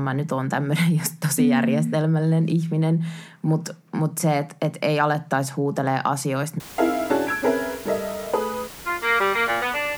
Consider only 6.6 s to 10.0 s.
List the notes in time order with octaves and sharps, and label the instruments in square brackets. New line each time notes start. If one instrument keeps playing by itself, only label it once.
[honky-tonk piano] C4 D#4 E4 G#4 A#4 F5
C#4 D4 F#4 G#4 A5 F#6
E6 G#6 D7
C4 C#4 G#4 A#4 B4 E5
G3 A4 A#4 D#5 E5
A3 G#4 B4 D#6
[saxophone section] F4
A#3
G3
A#3
A#2
B3
D4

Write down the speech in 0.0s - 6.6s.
mä nyt oon tämmöinen just tosi järjestelmällinen mm. ihminen, mutta mut se, että et ei alettaisi huutelee asioista,